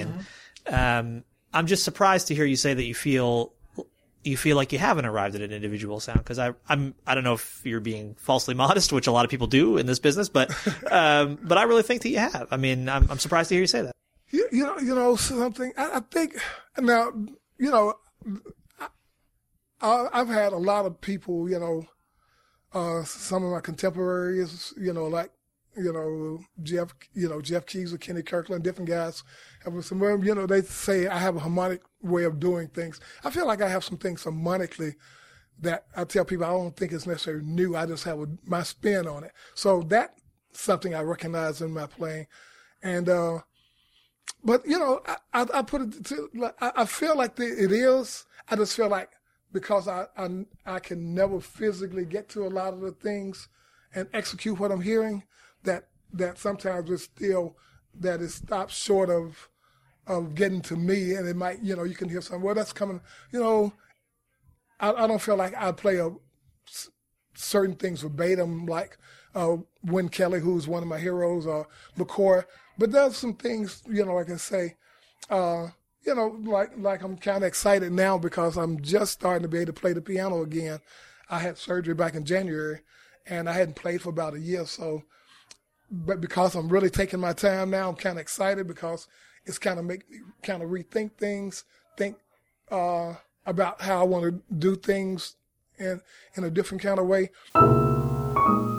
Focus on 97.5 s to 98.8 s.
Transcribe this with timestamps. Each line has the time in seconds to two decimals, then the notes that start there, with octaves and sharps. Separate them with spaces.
97.55 C#2 B2 A#3 E4 E6
98.36 C#6
98.46 A#2 G#3 D#4 D#6